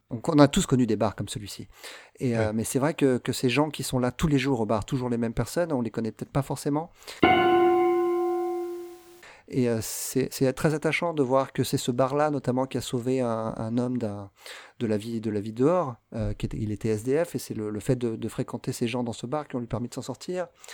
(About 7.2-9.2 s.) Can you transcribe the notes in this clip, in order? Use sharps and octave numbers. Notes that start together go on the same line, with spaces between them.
F4 F#5